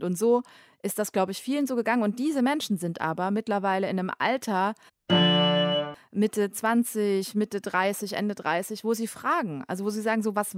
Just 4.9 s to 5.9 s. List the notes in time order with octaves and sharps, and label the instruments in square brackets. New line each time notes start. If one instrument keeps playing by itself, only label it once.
[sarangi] D3 [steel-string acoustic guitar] F3 [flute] D5 [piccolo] F#7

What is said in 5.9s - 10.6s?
Mitte 20, Mitte 30, Ende 30, wo sie fragen, also wo sie sagen, so, was